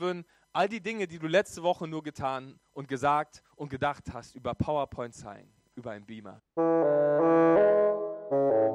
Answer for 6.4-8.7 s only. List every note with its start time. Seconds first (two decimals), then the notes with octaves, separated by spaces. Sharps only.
6.57 E3
6.83 D3
7.20 E3
7.57 G#3
8.31 C#3
8.51 A2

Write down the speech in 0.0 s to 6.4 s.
würden all die Dinge, die du letzte Woche nur getan und gesagt und gedacht hast, über PowerPoint zeigen, über ein Beamer.